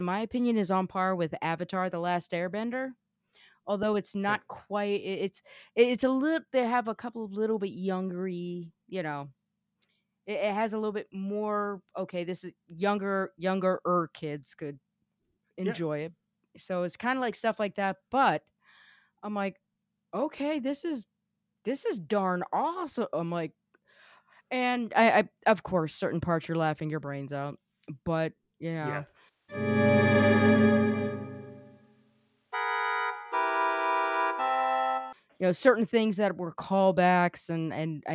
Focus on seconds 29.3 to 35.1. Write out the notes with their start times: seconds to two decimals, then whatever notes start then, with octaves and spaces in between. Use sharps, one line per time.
29.53 G#2 C3 A3 G#4 D5
32.53 G#4 A#4 F#5 B5
33.32 E4 G4 A#4 B4
34.39 C4 E5 A5